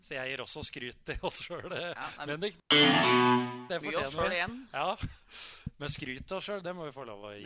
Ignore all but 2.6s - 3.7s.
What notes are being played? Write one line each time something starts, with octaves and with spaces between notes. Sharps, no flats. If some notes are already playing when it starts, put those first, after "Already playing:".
D3
F2
E2
B2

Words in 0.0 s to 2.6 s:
Så jeg gir også skryt til oss sjøl, Ja, nei, Bendik.